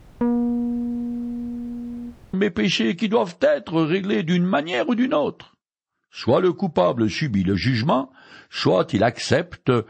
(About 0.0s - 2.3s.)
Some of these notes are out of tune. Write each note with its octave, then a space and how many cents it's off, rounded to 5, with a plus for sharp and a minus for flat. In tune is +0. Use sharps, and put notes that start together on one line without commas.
A#3 +45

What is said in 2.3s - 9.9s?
mes péchés qui doivent être réglés d'une manière ou d'une autre. Soit le coupable subit le jugement, soit il accepte